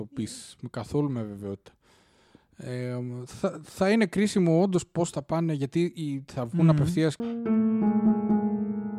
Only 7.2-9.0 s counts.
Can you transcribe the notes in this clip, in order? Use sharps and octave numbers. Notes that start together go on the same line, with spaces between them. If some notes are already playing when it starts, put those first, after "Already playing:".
Already playing: A#3
A3
G#3
G#3
G#3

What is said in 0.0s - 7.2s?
πεις με καθόλου με βεβαιότητα. Ε, θα, θα είναι κρίσιμο όντως πώς θα πάνε, γιατί οι- θα βγουν Μμμ. απευθείας